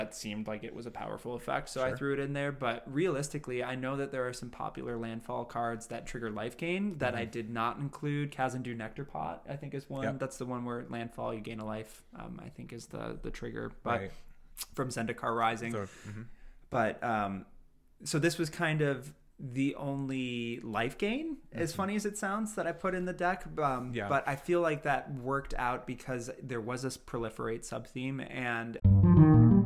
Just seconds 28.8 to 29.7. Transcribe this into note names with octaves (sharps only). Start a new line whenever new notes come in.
G2
F3
D#3
A#2
G3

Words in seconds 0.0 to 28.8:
that seemed like it was a powerful effect, so I threw it in there. But realistically, I know that there are some popular landfall cards that trigger life gain that I did not include. Kazandu Nectar Pot, I think, is one. Mm-hmm. Yep. That's the one where landfall you gain a life. Um, I think is the the trigger, but Right. from Zendikar Rising. So, mhm. But um, so this was kind of the only life gain, as funny as it sounds, that I put in the deck. Um, Mm-hmm. Yeah. But I feel like that worked out because there was this proliferate sub theme, and